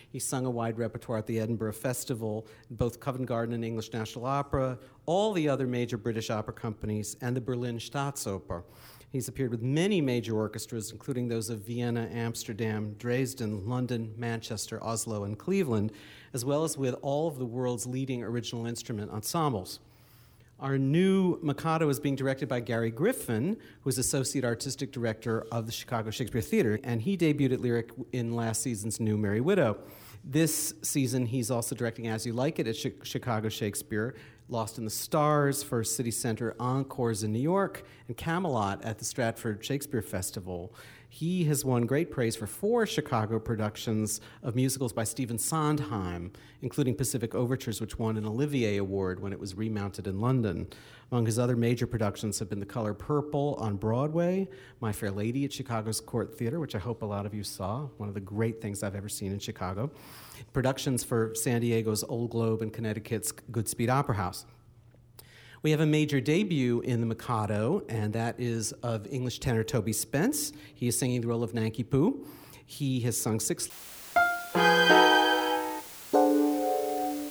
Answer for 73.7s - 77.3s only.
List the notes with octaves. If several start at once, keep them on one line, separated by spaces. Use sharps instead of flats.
F5
F3 G#4 B4 G#5 G6
D#4 F#4 A4
D4 G#4 A4 C5 D5 F#5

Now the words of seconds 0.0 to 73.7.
He sung a wide repertoire at the Edinburgh Festival, both Covent Garden and English National Opera, all the other major British opera companies, and the Berlin Staatsoper. He's appeared with many major orchestras, including those of Vienna, Amsterdam, Dresden, London, Manchester, Oslo, and Cleveland, as well as with all of the world's leading original instrument ensembles. Our new Mikado is being directed by Gary Griffin, who is Associate Artistic Director of the Chicago Shakespeare Theater, and he debuted at Lyric in last season's New Merry Widow. This season, he's also directing As You Like It at Chicago Shakespeare, Lost in the Stars for City Center Encores in New York, and Camelot at the Stratford Shakespeare Festival. He has won great praise for four Chicago productions of musicals by Stephen Sondheim, including Pacific Overtures, which won an Olivier Award when it was remounted in London. Among his other major productions have been The Color Purple on Broadway, My Fair Lady at Chicago's Court Theater, which I hope a lot of you saw, one of the great things I've ever seen in Chicago, productions for San Diego's Old Globe and Connecticut's Goodspeed Opera House. We have a major debut in the Mikado, and that is of English tenor Toby Spence. He is singing the role of Nanki Poo. He has sung six